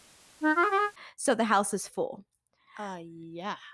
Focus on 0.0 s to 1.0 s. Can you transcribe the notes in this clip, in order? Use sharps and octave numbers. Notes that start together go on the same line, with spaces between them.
D#4
F4
G#4
G4
G#4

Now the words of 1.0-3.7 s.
so the house is full. uh, yeah.